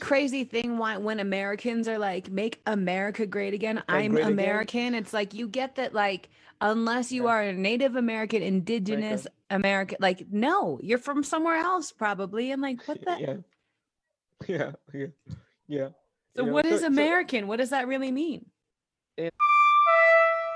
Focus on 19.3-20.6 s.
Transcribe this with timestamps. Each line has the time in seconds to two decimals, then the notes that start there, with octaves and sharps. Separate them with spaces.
19.41 D6
19.88 E5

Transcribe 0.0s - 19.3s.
crazy thing. Why when Americans are like, "Make America great again," I'm great again. American. It's like you get that, like, unless you Yeah. are a Native American, Indigenous American, like, no, you're from somewhere else probably. And like, what the? yeah. Yeah, yeah, yeah. So You know, what is so- American? what does that really mean? you